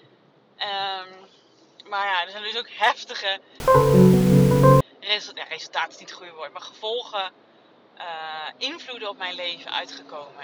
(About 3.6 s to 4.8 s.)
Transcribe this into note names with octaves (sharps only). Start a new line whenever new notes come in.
C5
C#3 A4 B4
F#3
B3
C#3
C#3 B4
C5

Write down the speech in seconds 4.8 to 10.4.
resultaten, ja, resultaten is niet het goede woord, maar gevolgen, uh, invloeden op mijn leven uitgekomen.